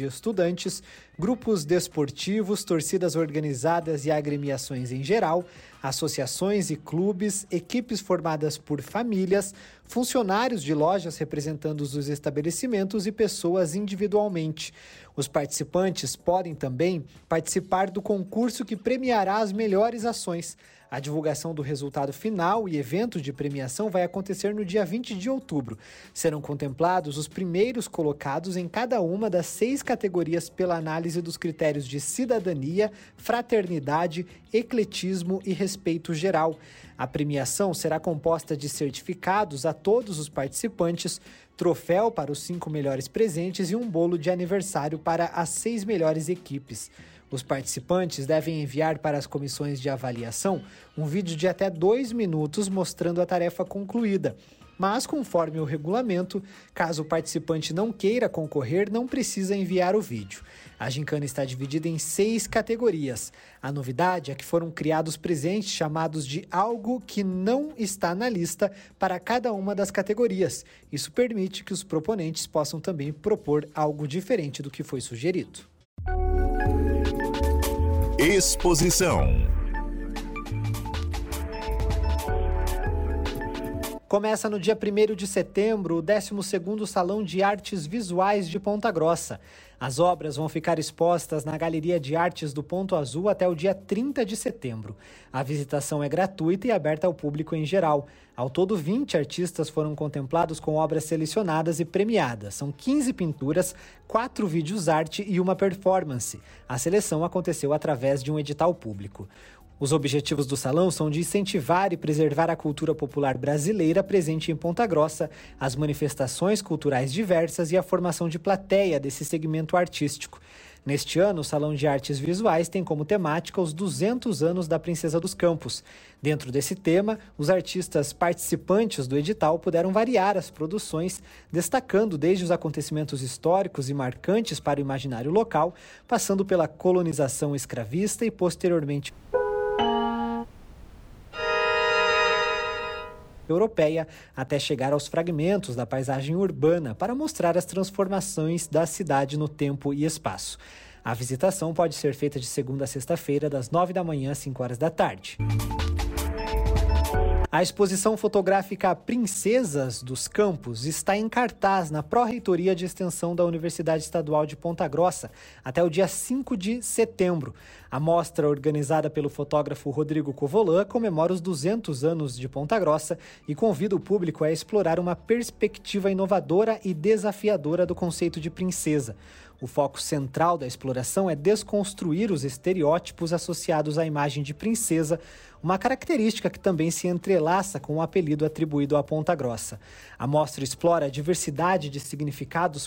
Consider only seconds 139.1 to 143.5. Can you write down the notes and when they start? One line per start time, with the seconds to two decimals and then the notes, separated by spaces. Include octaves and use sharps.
139.34 G#4 B4
139.79 A#3 G#5 F#7
141.35 G#4 A#4 B4 D#5 D#6 F6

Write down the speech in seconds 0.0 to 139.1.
estudantes, grupos desportivos, torcidas organizadas e agremiações em geral, associações e clubes, equipes formadas por famílias, funcionários de lojas representando os estabelecimentos e pessoas individualmente. Os participantes podem também participar do concurso que premiará as melhores ações. A divulgação do resultado final e evento de premiação vai acontecer no dia 20 de outubro. Serão contemplados os primeiros colocados em cada uma das seis categorias pela análise dos critérios de cidadania, fraternidade, ecletismo e respeito geral. A premiação será composta de certificados a todos os participantes, troféu para os cinco melhores presentes e um bolo de aniversário para as seis melhores equipes. Os participantes devem enviar para as comissões de avaliação um vídeo de até dois minutos mostrando a tarefa concluída. Mas, conforme o regulamento, caso o participante não queira concorrer, não precisa enviar o vídeo. A gincana está dividida em seis categorias. A novidade é que foram criados presentes chamados de algo que não está na lista para cada uma das categorias. Isso permite que os proponentes possam também propor algo diferente do que foi sugerido. Exposição. Começa no dia 1 de setembro o 12º Salão de Artes Visuais de Ponta Grossa. As obras vão ficar expostas na Galeria de Artes do Ponto Azul até o dia 30 de setembro. A visitação é gratuita e aberta ao público em geral. Ao todo, 20 artistas foram contemplados com obras selecionadas e premiadas. São 15 pinturas, 4 vídeos arte e uma performance. A seleção aconteceu através de um edital público. Os objetivos do salão são de incentivar e preservar a cultura popular brasileira presente em Ponta Grossa, as manifestações culturais diversas e a formação de plateia desse segmento artístico. Neste ano, o Salão de Artes Visuais tem como temática os 200 anos da Princesa dos Campos. Dentro desse tema, os artistas participantes do edital puderam variar as produções, destacando desde os acontecimentos históricos e marcantes para o imaginário local, passando pela colonização escravista e posteriormente